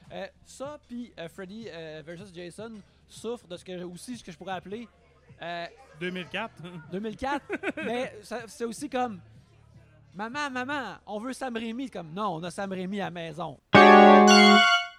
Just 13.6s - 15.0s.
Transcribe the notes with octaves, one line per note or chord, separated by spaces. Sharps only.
G#3 D4 F#4 G4 C#5
F5 C#6 F#6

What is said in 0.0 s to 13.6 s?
euh, ça, puis euh, Freddy versus Jason souffre de ce que aussi ce que je pourrais appeler euh, 2004. 2004. mais c'est aussi comme Maman, maman, on veut Sam Raimi. Comme non, on a Sam Raimi à la maison.